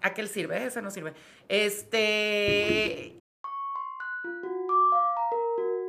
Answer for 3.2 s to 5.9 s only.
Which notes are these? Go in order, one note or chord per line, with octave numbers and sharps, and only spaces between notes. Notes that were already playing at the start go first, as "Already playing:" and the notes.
C#6
C6
F#6
F4
F#4
D6
F5
A#5
A#4
F#4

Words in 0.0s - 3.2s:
¿A qué le sirve? Ese no sirve. Este.